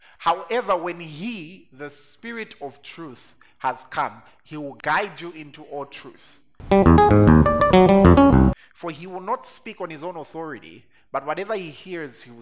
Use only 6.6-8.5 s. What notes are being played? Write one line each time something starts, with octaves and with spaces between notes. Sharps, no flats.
G3
E2
G#4
G#2
D#2
D5
D5
F#3
G3
F2
C#4
C2